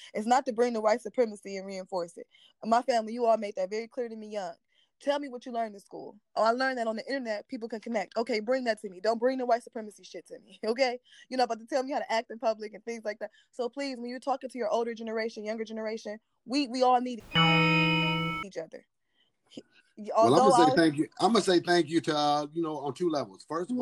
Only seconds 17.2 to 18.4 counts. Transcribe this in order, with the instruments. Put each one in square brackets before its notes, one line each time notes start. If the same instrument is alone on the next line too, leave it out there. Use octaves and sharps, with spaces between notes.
[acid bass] E3 [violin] D#4 D#7 [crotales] E6 C#7 F#7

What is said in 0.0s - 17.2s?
It's not to bring the white supremacy and reinforce it. My family, you all made that very clear to me young. Tell me what you learned in school. Oh, I learned that on the internet, people can connect. Okay, bring that to me. Don't bring the white supremacy shit to me. Okay, you're not about to tell me how to act in public and things like that. So please, when you're talking to your older generation, younger generation, we we all need